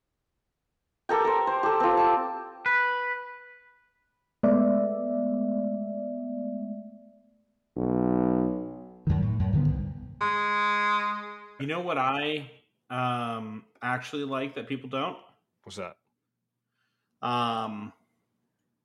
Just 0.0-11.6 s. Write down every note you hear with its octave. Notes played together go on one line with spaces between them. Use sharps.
G4 A4 A#4 G5
A#4 C5
C5
G4 A4
C4 F4
A5 D6
B4
G#3 A3 B3 D5 E5
B1
F#2 D#3
A2
F#2
G2 D3 D#3 B3
C2
G#3